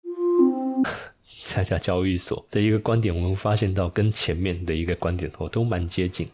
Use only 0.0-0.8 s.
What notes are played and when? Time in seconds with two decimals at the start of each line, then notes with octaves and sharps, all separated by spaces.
0.05 F4
0.39 C4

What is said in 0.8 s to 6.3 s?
这家交易所的一个观点，我们发现到跟前面的一个观点哦都蛮接近。